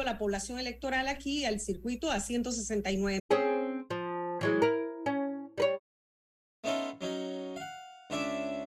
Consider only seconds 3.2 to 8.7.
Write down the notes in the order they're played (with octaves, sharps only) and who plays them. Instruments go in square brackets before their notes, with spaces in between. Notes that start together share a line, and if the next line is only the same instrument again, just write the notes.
[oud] C4 C#4 G#4
F3
E3 F#3 G#3
E4 A#4
C#4
G3 B4 C#5
[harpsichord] A3 B3 C#4 D#4 F4 A4
F#3 C#4 D#4
F5 F#5
C#2 C#4 D4 E5 A5 D6